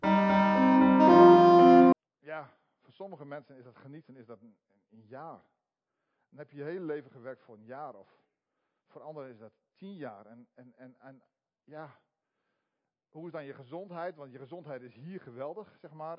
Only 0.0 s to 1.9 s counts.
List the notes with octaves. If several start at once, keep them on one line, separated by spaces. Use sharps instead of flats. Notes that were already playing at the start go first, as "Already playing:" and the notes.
G3 D#4
G3
C4
G3
D#4
F3 F4
F3
C4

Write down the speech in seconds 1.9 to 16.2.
ja, voor sommige mensen is dat genieten is dat een, een jaar. Dan heb je je hele leven gewerkt voor een jaar of voor anderen is dat tien jaar. En, en, en, en ja, hoe is dan je gezondheid? Want je gezondheid is hier geweldig, zeg maar.